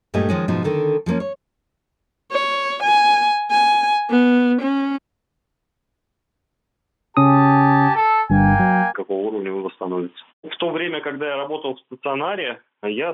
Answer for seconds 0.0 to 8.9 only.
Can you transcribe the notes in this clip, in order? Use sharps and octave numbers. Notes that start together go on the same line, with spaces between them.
G2 A#2 A3 G4 D#5 G#5
D#3 F3 G#3 C#4
G#2 B2 F3 G#3 D#4
D3 D#3 A4
F3 G3 A#3 C#4
C#5
C#5
G#5
G#5
B3
C#4
C#3 C#4 G4 G#5 A5 D#6
A4
G1 G2 A#3 G5 G#5
F#3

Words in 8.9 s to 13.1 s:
какого уровня он восстановится. В то время, когда я работал в стационаре, я